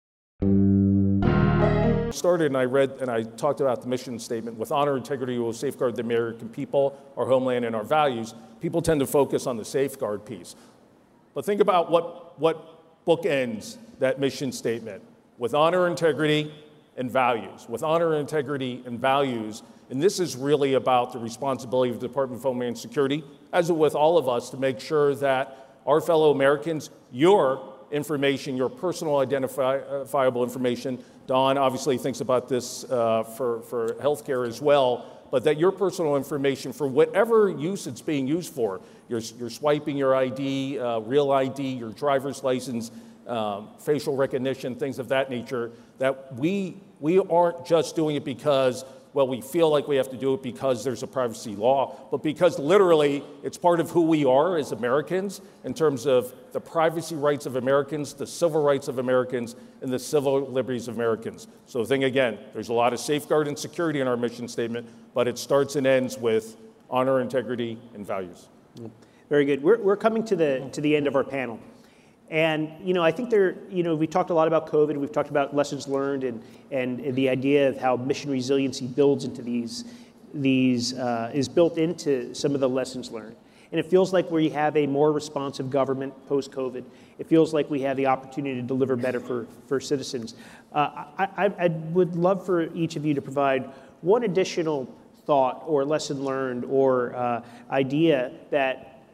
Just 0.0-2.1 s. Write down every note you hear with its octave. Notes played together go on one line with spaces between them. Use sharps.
G2
D#1 C#2 B3 F4
G#4 D#5 E5
A#3